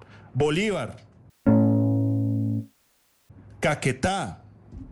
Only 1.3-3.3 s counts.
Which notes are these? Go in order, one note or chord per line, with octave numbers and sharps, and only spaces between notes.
A2 A3 C#4